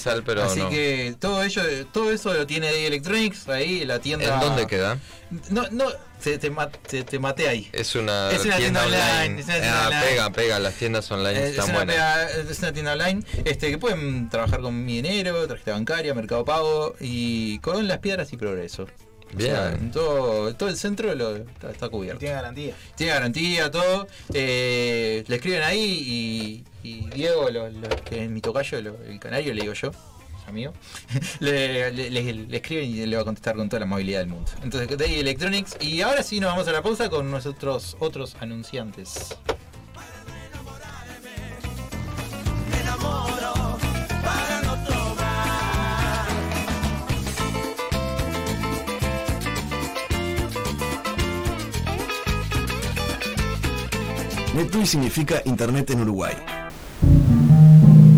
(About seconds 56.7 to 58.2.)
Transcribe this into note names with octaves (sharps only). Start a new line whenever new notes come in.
G1 E2 C#3
G#2 D3 A#3
D#3
B2 D#3 G3 G#3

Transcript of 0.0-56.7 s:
sal, pero Así no. que todo ello, todo eso lo tiene de Electronics ahí la tienda. ¿En dónde queda? No, no, te, te, te- te maté ahí. Es una, Es una tienda online, online. es una tienda ah, online. pega, pega, las tiendas online Eh, es, están una, buenas. pega- es una tienda online este, que pueden trabajar con mi dinero, tarjeta bancaria, mercado pago y con las piedras y progreso. Bien. O sea, en todo, todo el centro lo, está, está Y cubierto. tiene garantía. Tiene garantía, todo. Eh, le escriben ahí y, y Diego, lo- lo- que es mi tocayo, el canario, le digo yo, amigo, le, le- escriben y le va a contestar con toda la movilidad del mundo. Entonces, ahí Electronics. Y ahora sí nos vamos a la pausa con nuestros otros anunciantes. NetUI significa Internet en Uruguay.